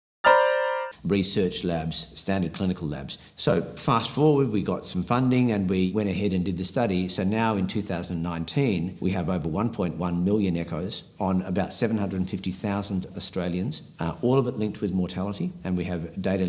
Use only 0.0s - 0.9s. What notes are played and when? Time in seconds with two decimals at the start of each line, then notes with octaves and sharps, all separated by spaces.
0.24 C5 D5 A#5 B5 F6 A6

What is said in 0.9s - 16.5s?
research labs, standard clinical labs. So fast forward, we got some funding and we went ahead and did the study. So now in 2019, we have over 1.1 million echoes on about 750,000 Australians, uh, all of it linked with mortality, and we have data